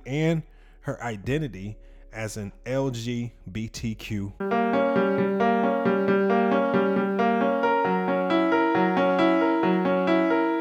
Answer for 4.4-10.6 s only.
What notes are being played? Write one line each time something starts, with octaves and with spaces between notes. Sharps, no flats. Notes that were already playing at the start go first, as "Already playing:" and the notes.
Already playing: G3
A#3
C#4
G3
G3
A#3
C#4
G3
G3
A#3
C#4
G3
G3
A#3
C#4
A#4
F#3
C#4
E4
A#4
F#3
C#4
E4
A#4
F#3
C#4
E4
A#4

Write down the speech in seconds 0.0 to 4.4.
and her identity as an LGBTQ